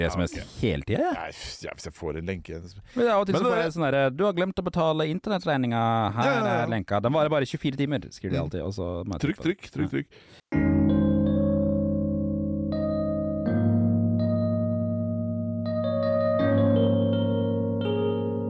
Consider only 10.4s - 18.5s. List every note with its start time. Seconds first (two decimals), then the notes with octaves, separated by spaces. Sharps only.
10.52 G1 F2 D#3 G#3 C#4 D#4
10.89 C5
11.26 C#5
12.72 D#5
13.46 G#2 F3 A#3
14.20 D#5
15.66 D#5
15.84 C#5
16.03 D#5
16.21 D#5
16.39 G#2 F3 A#3 C#4 C#5
16.58 C5
16.76 A#4
17.13 A#4
17.81 A#4
17.85 G#4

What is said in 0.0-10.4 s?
i SMS Ja, okay. hele tida, jeg. Ja, hvis jeg får en lenke Men av og til så får jeg sånn derre Du har glemt å betale internettregninga. Her Ja, er lenka. Den varer bare 24 timer, skriver de Mm. alltid. Og så må Trykk, trykk, trykk, trykk.